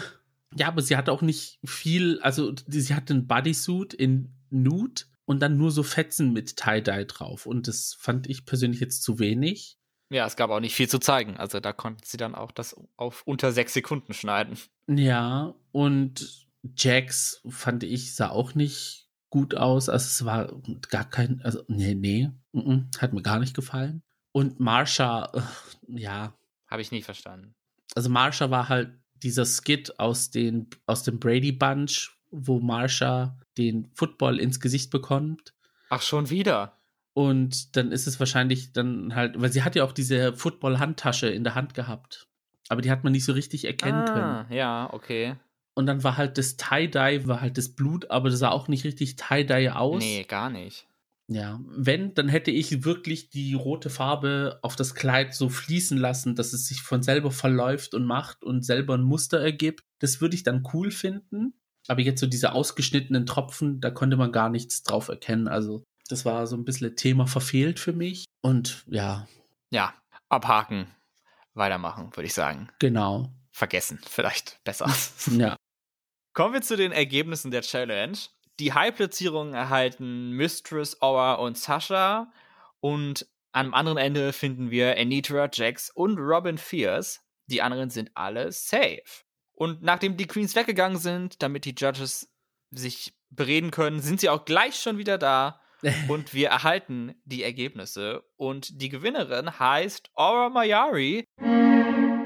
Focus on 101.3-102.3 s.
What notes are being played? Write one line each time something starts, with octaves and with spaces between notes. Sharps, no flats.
A#3 C#4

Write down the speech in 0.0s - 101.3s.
Ja, aber sie hatte auch nicht viel, also sie hatte einen Bodysuit in Nude und dann nur so Fetzen mit Tie-Dye drauf und das fand ich persönlich jetzt zu wenig. Ja, es gab auch nicht viel zu zeigen, also da konnten sie dann auch das auf unter sechs Sekunden schneiden. Ja, und Jax fand ich sah auch nicht gut aus. Also es war gar kein, also nee, nee, mm -mm, hat mir gar nicht gefallen. Und Marsha, äh, ja. Habe ich nie verstanden. Also Marsha war halt dieser Skit aus, den, aus dem Brady Bunch, wo Marsha den Football ins Gesicht bekommt. Ach, schon wieder. Und dann ist es wahrscheinlich dann halt, weil sie hat ja auch diese Football-Handtasche in der Hand gehabt. Aber die hat man nicht so richtig erkennen ah, können. Ja, okay. Und dann war halt das Tie-Dye, war halt das Blut, aber das sah auch nicht richtig Tie-Dye aus. Nee, gar nicht. Ja, wenn, dann hätte ich wirklich die rote Farbe auf das Kleid so fließen lassen, dass es sich von selber verläuft und macht und selber ein Muster ergibt. Das würde ich dann cool finden. Aber jetzt so diese ausgeschnittenen Tropfen, da konnte man gar nichts drauf erkennen. Also das war so ein bisschen Thema verfehlt für mich. Und ja. Ja, abhaken, weitermachen, würde ich sagen. Genau. Vergessen, vielleicht besser. Ja. Kommen wir zu den Ergebnissen der Challenge. Die High-Platzierungen erhalten Mistress, Aura und Sasha. Und am anderen Ende finden wir Anitra, Jax und Robin Fierce. Die anderen sind alle safe. Und nachdem die Queens weggegangen sind, damit die Judges sich bereden können, sind sie auch gleich schon wieder da. und wir erhalten die Ergebnisse. Und die Gewinnerin heißt Aura Mayari.